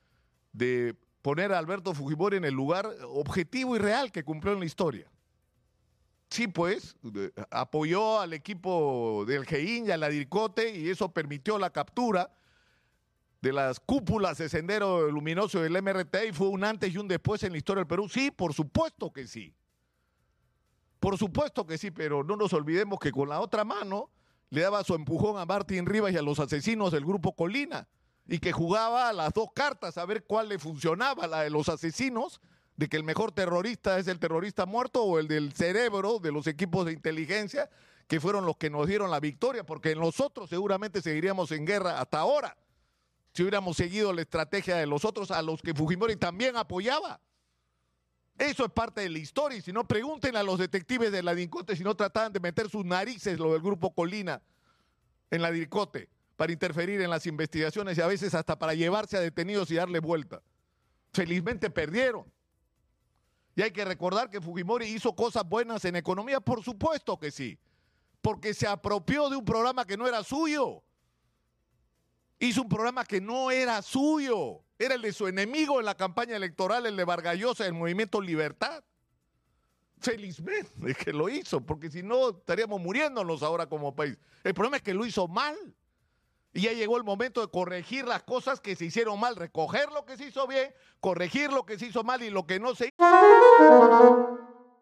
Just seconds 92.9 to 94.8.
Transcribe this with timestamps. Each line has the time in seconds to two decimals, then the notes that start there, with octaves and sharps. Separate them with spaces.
93.01 F4
93.12 F#4
93.21 G#4
93.30 A#4
93.41 B4
93.50 A#4
93.59 D#4
93.70 B3
93.79 A#3
93.90 A#3
93.99 B3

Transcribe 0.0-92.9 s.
de poner a Alberto Fujimori en el lugar objetivo y real que cumplió en la historia. Sí, pues, apoyó al equipo del GEIN y a la DIRCOTE y eso permitió la captura de las cúpulas de sendero luminoso del MRT fue un antes y un después en la historia del Perú. Sí, por supuesto que sí. Por supuesto que sí, pero no nos olvidemos que con la otra mano le daba su empujón a Martín Rivas y a los asesinos del grupo Colina y que jugaba a las dos cartas a ver cuál le funcionaba, la de los asesinos, de que el mejor terrorista es el terrorista muerto o el del cerebro de los equipos de inteligencia que fueron los que nos dieron la victoria, porque nosotros seguramente seguiríamos en guerra hasta ahora si hubiéramos seguido la estrategia de los otros a los que Fujimori también apoyaba. Eso es parte de la historia. Y si no, pregunten a los detectives de la DINCOTE si no trataban de meter sus narices, lo del grupo Colina, en la DINCOTE, para interferir en las investigaciones y a veces hasta para llevarse a detenidos y darle vuelta. Felizmente perdieron. Y hay que recordar que Fujimori hizo cosas buenas en economía, por supuesto que sí, porque se apropió de un programa que no era suyo hizo un programa que no era suyo, era el de su enemigo en la campaña electoral, el de Vargallosa, el Movimiento Libertad. Felizmente que lo hizo, porque si no estaríamos muriéndonos ahora como país. El problema es que lo hizo mal. Y ya llegó el momento de corregir las cosas que se hicieron mal, recoger lo que se hizo bien, corregir lo que se hizo mal y lo que no se